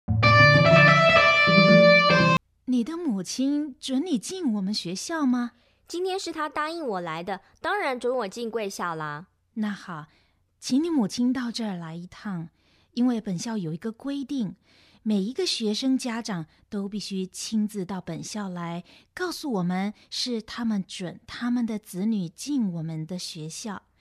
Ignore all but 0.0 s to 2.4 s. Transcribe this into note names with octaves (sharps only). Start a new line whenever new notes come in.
F2 A2
A2 C3 D5
B2 D3
C3 E3
D3 F3 E5
D5
E5
E5
D5
E3 G3
E3 G3
F3 A3
E3 G3 C5
C3 E3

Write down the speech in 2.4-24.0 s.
你的母亲准你进我们学校吗？”今天是她答应我来的，当然准我进贵校啦。那好，请你母亲到这儿来一趟，因为本校有一个规定，每一个学生家长都必须亲自到本校来，告诉我们是他们准他们的子女进我们的学校。